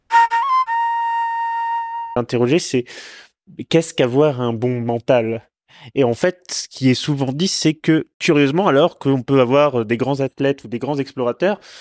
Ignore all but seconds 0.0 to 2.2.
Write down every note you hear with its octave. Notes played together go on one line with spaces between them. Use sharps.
A#5
A#5
C#6
C6
A#5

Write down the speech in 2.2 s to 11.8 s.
interrogés c'est qu'est-ce qu'avoir un bon mental? Et en fait, ce qui est souvent dit, c'est que, curieusement, alors qu'on peut avoir des grands athlètes ou des grands explorateurs,